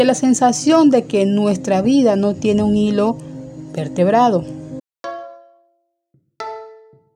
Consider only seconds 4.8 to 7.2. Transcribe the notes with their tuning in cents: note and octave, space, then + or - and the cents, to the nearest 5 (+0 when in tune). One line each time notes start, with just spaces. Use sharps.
F4 -40 C#5 +0
A4 +0 E5 +10